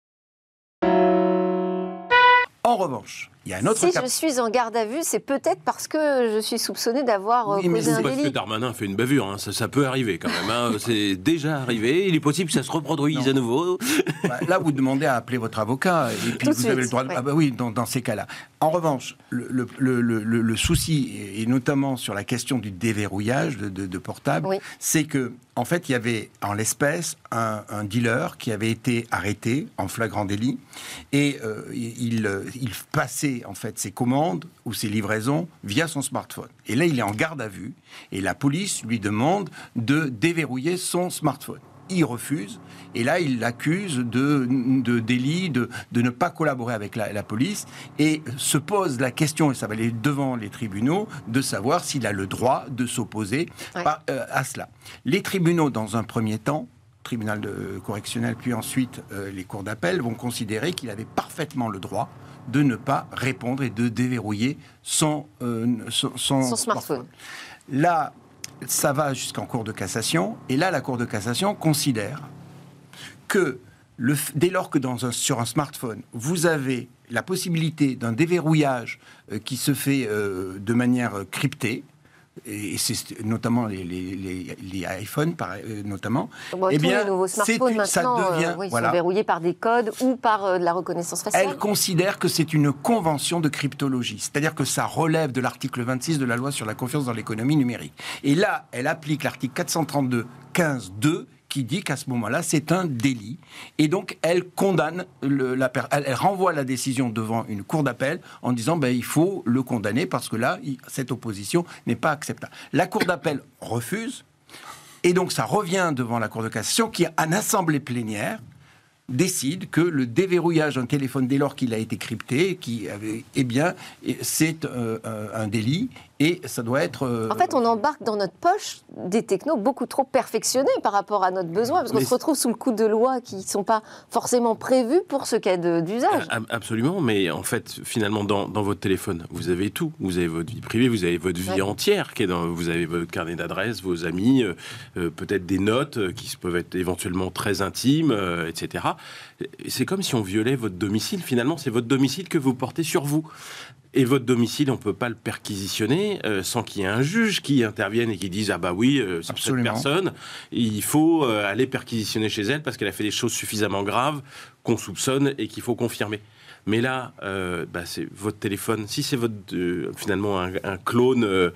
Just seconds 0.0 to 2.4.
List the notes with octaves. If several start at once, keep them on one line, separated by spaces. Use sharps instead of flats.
F#3 E4 F4
B4 A#6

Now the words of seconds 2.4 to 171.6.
En revanche, il y a un autre si je suis en garde à vue, c'est peut-être parce que je suis soupçonné d'avoir euh, causé un parce que Darmanin fait une bavure, hein. ça, peut arriver quand même. Hein. c'est déjà arrivé, il est possible que ça se reproduise à nouveau. Bah, là, vous demandez à appeler votre avocat, et puis vous avez le droit de... Ah bah oui, dans, ces cas-là. En revanche, le, le, souci, et notamment sur la question du déverrouillage de, de, portable, c'est que, en fait, il y avait en l'espèce un, dealer qui avait été arrêté en flagrant délit, et euh, il, il passait en fait ses commandes ou ses livraisons via son smartphone. Et là, il est en garde à vue et la police lui demande de déverrouiller son smartphone. Il refuse et là, il l'accuse de, de, délit, de, de, ne pas collaborer avec la, police et se pose la question, et ça va aller devant les tribunaux, de savoir s'il a le droit de s'opposer euh, à cela. Les tribunaux, dans un premier temps, tribunal de correctionnel, puis ensuite euh, les cours d'appel, vont considérer qu'il avait parfaitement le droit de ne pas répondre et de déverrouiller son, euh, son, smartphone. Là, ça va jusqu'en cour de cassation, et là, la cour de cassation considère que le, dès lors que dans sur un smartphone, vous avez la possibilité d'un déverrouillage euh, qui se fait de manière cryptée, et c'est notamment les, les, les, iPhones, euh, notamment. Bon, eh bien, les nouveaux smartphones maintenant, ça devient, ils sont verrouillés par des codes ou par de la reconnaissance faciale. Elle considère que c'est une convention de cryptologie, c'est-à-dire que ça relève de l'article 26 de la loi sur la confiance dans l'économie numérique. Et là, elle applique l'article 432 15.2 qui dit qu'à ce moment-là, c'est un délit. Et donc, elle condamne, elle, renvoie la décision devant une cour d'appel en disant ben, il faut le condamner parce que là, cette opposition n'est pas acceptable. La cour d'appel refuse. Et donc, ça revient devant la Cour de cassation qui, en assemblée plénière, décide que le déverrouillage d'un téléphone dès lors qu'il a été crypté, qui eh bien, c'est euh, un délit et ça doit être. Euh, en fait, on embarque dans notre poche des technos beaucoup trop perfectionnés par rapport à notre besoin, parce qu'on se retrouve sous le coup de lois qui ne sont pas forcément prévues pour ce cas d'usage. Absolument, mais en fait, finalement, dans, votre téléphone, vous avez tout. Vous avez votre vie privée, vous avez votre vie entière, qui est dans, vous avez votre carnet d'adresses, vos amis, euh, euh, peut-être des notes qui peuvent être éventuellement très intimes, etc. C'est comme si on violait votre domicile. Finalement, c'est votre domicile que vous portez sur vous. Et votre domicile, on ne peut pas le perquisitionner euh, sans qu'il y ait un juge qui intervienne et qui dise ah bah oui, euh, c'est cette personne. Il faut euh, aller perquisitionner chez elle parce qu'elle a fait des choses suffisamment graves qu'on soupçonne et qu'il faut confirmer. Mais là, bah, c'est votre téléphone. Si c'est votre finalement un, un clone